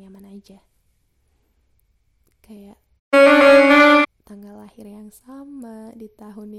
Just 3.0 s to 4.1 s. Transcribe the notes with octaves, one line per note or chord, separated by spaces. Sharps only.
C#4
D4
C#4
D4